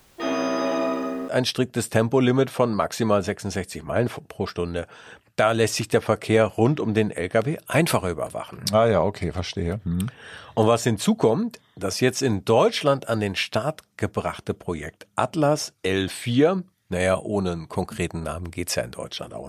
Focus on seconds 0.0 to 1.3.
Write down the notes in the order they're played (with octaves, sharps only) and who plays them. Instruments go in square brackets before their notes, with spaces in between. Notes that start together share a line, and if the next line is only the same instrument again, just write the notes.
[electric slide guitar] C4 G4 A#4 [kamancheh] C#4 D#6 [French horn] E4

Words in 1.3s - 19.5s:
ein striktes Tempolimit von maximal 66 Meilen pro Stunde. Da lässt sich der Verkehr rund um den LKW einfacher überwachen. Ah ja, okay, verstehe. Hm. Und was hinzukommt, das jetzt in Deutschland an den Start gebrachte Projekt Atlas L4, naja, ohne einen konkreten Namen geht's ja in Deutschland auch